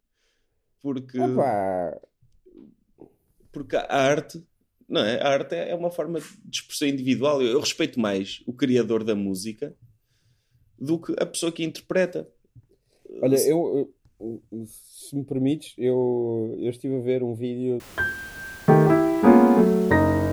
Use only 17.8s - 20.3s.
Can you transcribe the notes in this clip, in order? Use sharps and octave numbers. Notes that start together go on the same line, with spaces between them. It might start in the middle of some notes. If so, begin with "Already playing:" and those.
G6
D#3 A3 G4
E4 G4
G#3 A#3 B3 C#4 F4
F#3 A3
F#1 D#4 A#6